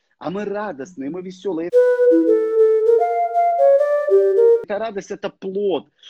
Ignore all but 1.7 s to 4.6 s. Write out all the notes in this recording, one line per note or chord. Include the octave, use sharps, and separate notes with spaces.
B4
E4
A4
A4
A#4
F5
F5
C#5
D5
G4
A#4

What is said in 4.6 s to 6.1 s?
Эта радость– это плод